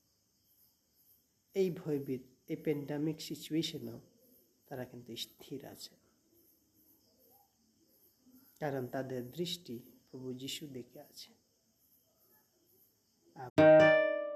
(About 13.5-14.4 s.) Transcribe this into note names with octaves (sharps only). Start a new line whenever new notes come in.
D#3
D5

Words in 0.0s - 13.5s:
এই ভয়বিদ এই প্যান্ডামিক সিচুয়েশনেও তারা কিন্তু স্থির আছে। কারণ তাদের দৃষ্টি প্রভু যিশু দেখে আছে। আর